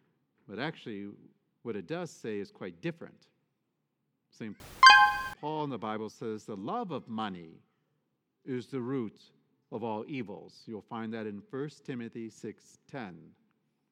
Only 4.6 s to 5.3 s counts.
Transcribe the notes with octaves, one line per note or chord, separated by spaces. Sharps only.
G#5 C6 G6